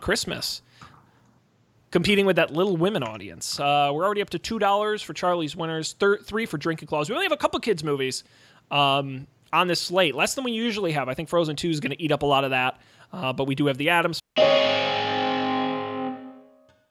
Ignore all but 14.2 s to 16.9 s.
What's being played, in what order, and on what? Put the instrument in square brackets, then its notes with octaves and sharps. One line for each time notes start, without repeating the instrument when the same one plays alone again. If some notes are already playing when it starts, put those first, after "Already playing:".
[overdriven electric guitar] C4 G#4 [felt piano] C#5 D#5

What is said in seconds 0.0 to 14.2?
Christmas. Competing with that Little Women audience. Uh, we're already up to two dollars for Charlie's Winners, thir- three for Drinking Claws. We only have a couple kids movies um, on this slate, less than we usually have. I think Frozen Two is going to eat up a lot of that. Uh, but we do have the Addams